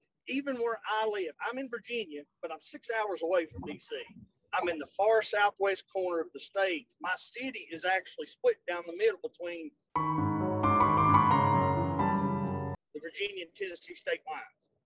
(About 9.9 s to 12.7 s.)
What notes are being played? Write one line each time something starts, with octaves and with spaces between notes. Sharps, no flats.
D#3 B5 C#6
G#2
F#3
G#2 C6 D6
B5 C#6
D#3
C6 D6
G#2
B5 C#6
C#3 A#5 C6
F#2
E3
G3 A5 B5
C#3
F#2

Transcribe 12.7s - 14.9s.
the Virginia and Tennessee state lines.